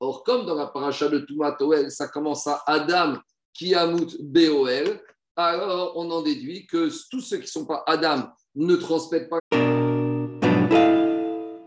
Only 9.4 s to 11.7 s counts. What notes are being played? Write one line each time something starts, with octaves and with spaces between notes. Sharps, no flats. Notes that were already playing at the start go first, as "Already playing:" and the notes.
B2 D4 A#4
G#2 B2 F3 F#3 B3 D4
E4 A4 D#5 F5